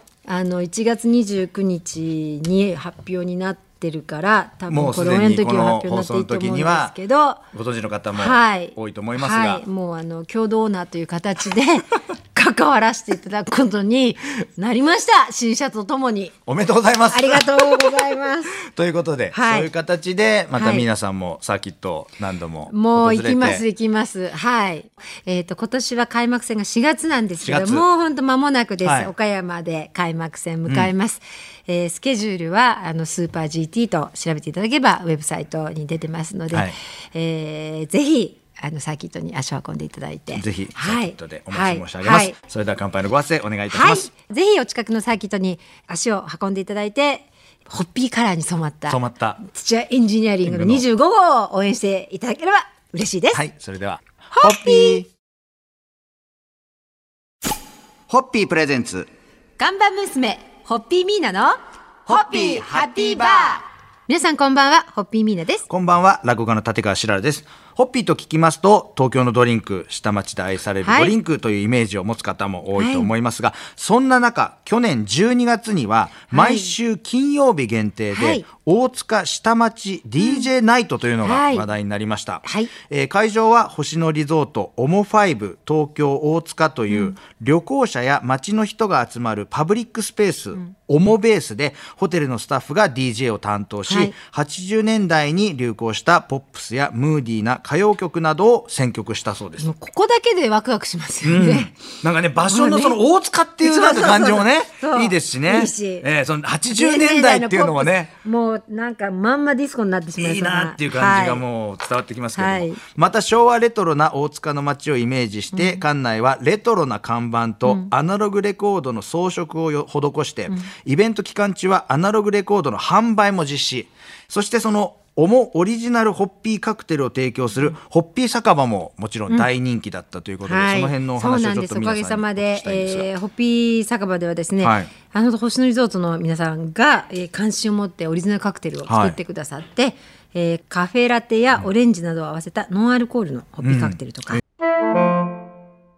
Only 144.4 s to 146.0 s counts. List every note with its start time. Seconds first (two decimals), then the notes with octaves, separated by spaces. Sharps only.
144.62 E4
144.78 A3
144.93 F3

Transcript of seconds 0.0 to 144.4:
あの1月29日に発表になってるから多分これ応援の時は発表になっていいと思うんですけど。ご存知の方もはい、多いと思いますが、はい、もうあの共同オーナーという形で関わらせていただくことになりました。新車とともに。おめでとうございます。ありがとうございます。ということで、はい。そういう形でまたはい。皆さんもサーキットを何度ももう行きます行きます。はい。えっ、と今年は開幕戦が4月なんですけ4月。どもう本当間もなくです、はい。岡山で開幕戦迎えます、えースケジュールはあのスーパー GT と調べていただければウェブサイトに出てますので、はい。えーぜひあのサーキットに足を運んでいただいて。ぜひサはい。ーキットでお待ち申し上げます、はい。それでは乾杯のご発声お願いいたしはい。ます、ぜひお近くのサーキットに足を運んでいただいてホッピーカラーに染まった染まった。土屋エンジニアリングの25号 を応援していただければ嬉しいです、はい。それではホッピー。ホッピープレゼンツ。看板娘ホッピーミーナのホッピーハッピーバー。皆さんこんばんはホッピーミーナです。こんばんは落語家の立川しららですホッピーと聞きますと東京のドリンク下町で愛されるはい。ドリンクというイメージを持つ方も多いと思いますが、そんな中去年12月には毎週金曜日限定で、はい。大塚下町 DJ ナイトというのがはい。話題になりました、はい。えー会場は星野リゾートオモファイブ東京大塚という旅行者や街の人が集まるパブリックスペース、オモベースでホテルのスタッフが DJ を担当し、はい。80年代に流行したポップスやムーディーな歌謡曲などを選曲したそうです。ここだけでワクワクしますよね、なんかね、場所のその大塚っていうなんか感じもねいいですしね。いいし。えーその80年代っていうのもね、もうなんかまんまディスコになってしまいいいそうなっていう感じがう、もう伝わってきますけれども、はい。また昭和レトロな大塚の街をイメージして、館内はレトロな看板とアナログレコードの装飾をよ施して、イベント期間中はアナログレコードの販売も実施。そしてそのオモオリジナルホッピーカクテルを提供するホッピー酒場ももちろん大人気だったということで、はい、その辺のお話をちょっとそうなんですおかげ皆さまでえー、ホッピー酒場ではですね、はい。あの星野リゾートの皆さんが、えー関心を持ってオリジナルカクテルを作ってくださって、えーカフェラテやオレンジなどを合わせたノンアルコールのホッピーカクテルとか、うん。